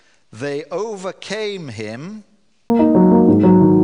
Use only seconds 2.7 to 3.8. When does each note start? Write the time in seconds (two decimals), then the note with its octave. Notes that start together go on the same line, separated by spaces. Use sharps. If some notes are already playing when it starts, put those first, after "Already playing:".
Already playing: A#3
2.79 D#4
2.95 F#3
3.11 A#3
3.28 G#2
3.43 F#3
3.61 D#3